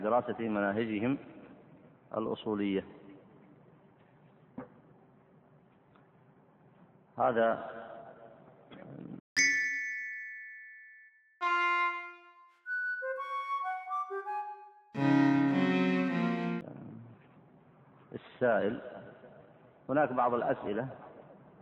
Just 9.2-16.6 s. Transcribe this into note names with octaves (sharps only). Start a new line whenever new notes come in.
A6 B6 C#7
F4
F#6
C5
C#6
F#5
D6
G4
G#5
C#3 F3 D#4
F#3 C4
F3 A#3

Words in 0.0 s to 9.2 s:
دراسة مناهجهم الأصولية. هذا